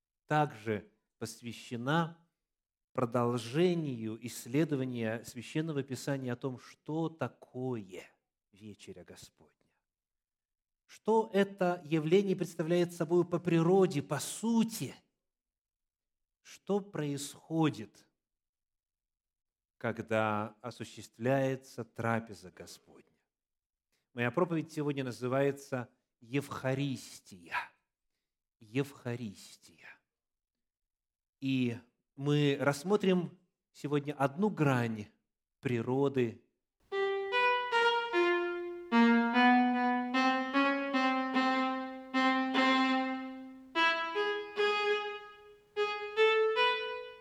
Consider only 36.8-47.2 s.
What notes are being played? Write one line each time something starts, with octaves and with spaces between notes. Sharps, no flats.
G4
B4
A#4
F4
A#3
B3
B3
C4
C#4
C4
C4
C4
C4
E4
G#4
G#4
G#4
A4
B4